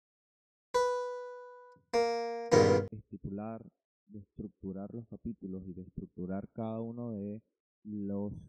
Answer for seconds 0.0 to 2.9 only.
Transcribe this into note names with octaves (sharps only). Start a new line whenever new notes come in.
B4
A#3
C#2 G2 A#2 D#3 B3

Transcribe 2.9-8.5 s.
estipular, de estructurar los capítulos y de estructurar cada uno de los